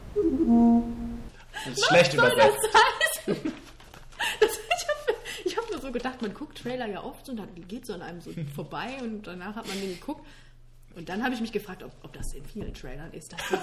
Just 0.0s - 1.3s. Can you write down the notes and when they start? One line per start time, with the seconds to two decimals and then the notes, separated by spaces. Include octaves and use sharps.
0.16 G#4
0.23 E4
0.31 C4
0.38 E4
0.46 A#3